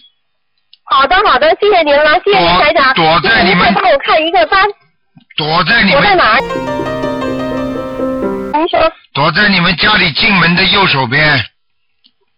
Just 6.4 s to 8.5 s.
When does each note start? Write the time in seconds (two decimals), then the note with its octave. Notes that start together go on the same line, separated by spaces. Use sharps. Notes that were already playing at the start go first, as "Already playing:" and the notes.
Already playing: F3 A#4
6.50 C5
6.55 C3
6.67 D5
6.79 C3
6.86 D#5
7.03 C3 D5
7.21 C5
7.28 C3
7.39 D#5
7.51 C4
7.57 D5
7.75 C4
7.99 C4
8.22 G3